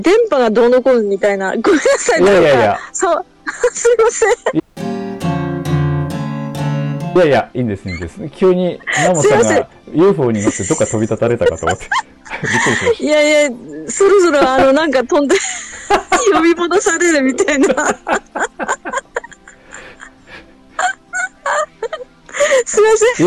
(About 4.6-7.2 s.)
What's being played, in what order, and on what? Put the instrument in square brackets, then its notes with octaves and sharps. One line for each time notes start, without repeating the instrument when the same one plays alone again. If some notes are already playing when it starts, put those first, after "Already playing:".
[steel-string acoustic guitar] A#2 G3 C#4 G4
F2 D3 F3 C#4
F2 D3 F3 C#4
D3 A3 C#4
D3 A3 C#4
F3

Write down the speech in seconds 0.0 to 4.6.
電波がどうのこうのみたいな。ごめんなさい。いやいやいやなんかさすいません。